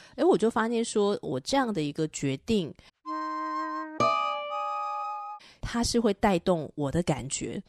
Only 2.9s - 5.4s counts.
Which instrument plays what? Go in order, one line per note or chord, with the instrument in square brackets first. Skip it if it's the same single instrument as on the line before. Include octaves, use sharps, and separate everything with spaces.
[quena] D#4 [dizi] C6
[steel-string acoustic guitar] D5 [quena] G#5 [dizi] D#6
[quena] G#5 [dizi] D#6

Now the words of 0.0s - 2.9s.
诶，我就发现说我这样的一个决定，